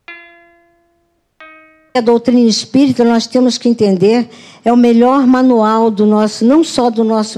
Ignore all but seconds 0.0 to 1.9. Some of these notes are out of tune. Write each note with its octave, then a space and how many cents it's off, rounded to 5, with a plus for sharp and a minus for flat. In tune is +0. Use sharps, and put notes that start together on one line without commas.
F4 -40
D#4 +15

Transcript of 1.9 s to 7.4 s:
a doutrina espírita, nós temos que entender, é o melhor manual do nosso, não só do nosso